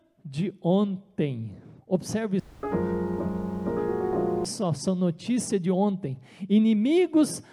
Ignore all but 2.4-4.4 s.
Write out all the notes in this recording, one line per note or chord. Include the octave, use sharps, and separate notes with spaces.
G#4
F#2 F3 G#3 A#4
F#2 F3 G#3
A#2 F3 G#3 A#4
G#4
F#4
F#4
A#2 F3 G#3 F4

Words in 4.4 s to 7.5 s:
só, são notícia de ontem. Inimigos